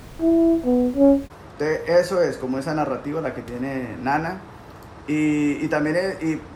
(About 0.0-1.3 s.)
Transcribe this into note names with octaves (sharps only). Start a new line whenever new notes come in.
E4
B3
C#4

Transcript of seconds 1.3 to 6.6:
Entonces, eso es como esa narrativa la que tiene Nana, y, y también es, y